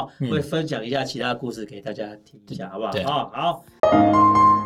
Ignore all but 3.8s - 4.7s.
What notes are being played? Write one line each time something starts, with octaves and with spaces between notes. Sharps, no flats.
D#5
G#2 D#3 F5
C6
C6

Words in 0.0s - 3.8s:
哦，会分享一下其他故事给大家听一下，好不好？哦，好。